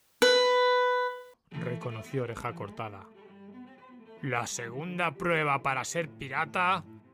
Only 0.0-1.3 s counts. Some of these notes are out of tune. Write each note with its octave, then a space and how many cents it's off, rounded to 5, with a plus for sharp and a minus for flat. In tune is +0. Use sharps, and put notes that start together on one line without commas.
B4 +10